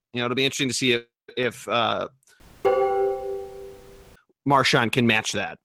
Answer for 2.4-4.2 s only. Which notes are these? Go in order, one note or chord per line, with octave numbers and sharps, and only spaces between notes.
G4 B4 C5 G5